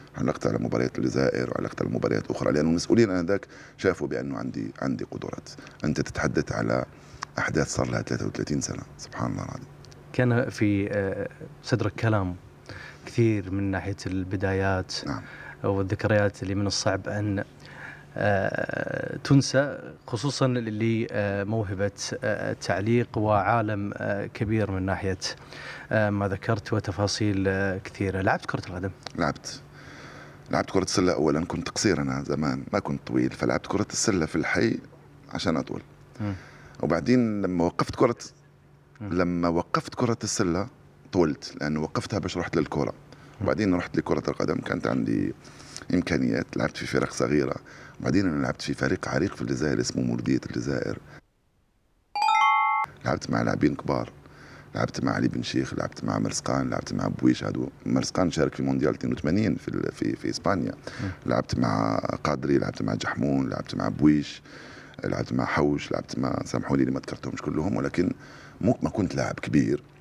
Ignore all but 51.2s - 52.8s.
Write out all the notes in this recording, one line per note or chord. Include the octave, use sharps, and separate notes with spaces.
G#5
A5
E6
C7
C#6